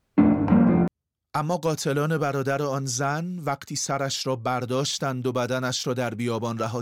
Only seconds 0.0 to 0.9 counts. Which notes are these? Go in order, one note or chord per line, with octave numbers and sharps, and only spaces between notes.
D#1 F2 A3 D4
G#1
F2 F3 G3 A#3
F1 F3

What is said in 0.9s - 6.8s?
اما قاتلان برادر آن زن وقتی سرش را برداشتند و بدنش را در بیابان رها